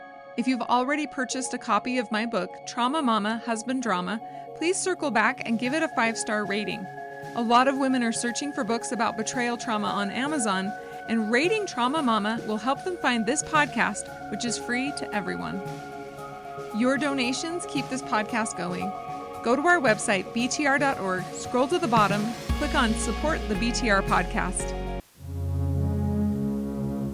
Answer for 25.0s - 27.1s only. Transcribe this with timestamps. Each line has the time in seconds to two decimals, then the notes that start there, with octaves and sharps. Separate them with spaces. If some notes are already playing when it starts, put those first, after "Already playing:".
25.19 F2 C#3
25.75 G#3
26.31 C#2 C#3